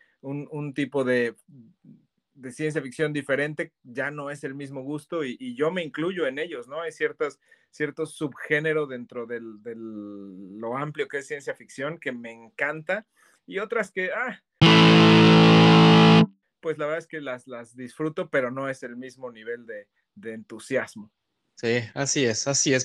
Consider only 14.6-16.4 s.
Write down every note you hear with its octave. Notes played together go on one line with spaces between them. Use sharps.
E3 A3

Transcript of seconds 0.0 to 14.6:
un, un tipo de, de, ciencia ficción diferente, ya no es el mismo gusto y, yo me incluyo en ellos, ¿no? Hay ciertas, ciertos subgéneros dentro del, del, lo amplio que es ciencia ficción que me encanta y otras que, ah,